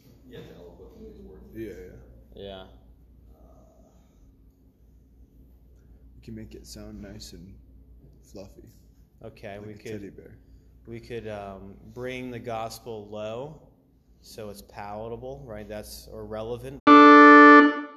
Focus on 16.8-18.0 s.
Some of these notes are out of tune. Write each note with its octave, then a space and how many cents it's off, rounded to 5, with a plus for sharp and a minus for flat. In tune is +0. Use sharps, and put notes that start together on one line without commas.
D4 +0 A4 +0